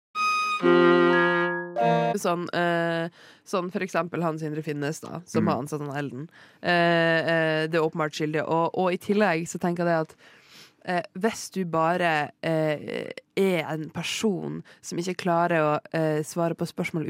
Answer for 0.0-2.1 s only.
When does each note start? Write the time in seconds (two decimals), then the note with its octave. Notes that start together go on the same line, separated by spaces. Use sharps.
0.17 D#6
0.63 F3 C4 F4 G4
1.10 A#5 G#6
1.76 E3 A#3 D5 F5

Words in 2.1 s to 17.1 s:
jo sånn eh, Sånn for eksempel han Sindre Finnes, da, som Mm. har ansatt han Elden. Eh, eh, det er åpenbart skyldig. Og, og i tillegg så tenker jeg det at eh, hvis du bare eh, er en person som ikke klarer å eh, svare på spørsmål